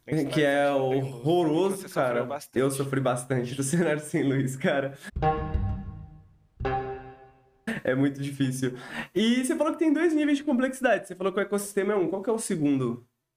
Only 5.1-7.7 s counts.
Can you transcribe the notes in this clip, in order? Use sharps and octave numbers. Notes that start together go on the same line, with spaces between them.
C#3
D#3
F2
G2
D#3
A#2
C3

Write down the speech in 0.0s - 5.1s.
que é horroroso, cara. Eu sofri bastante do cenário sem luz, cara.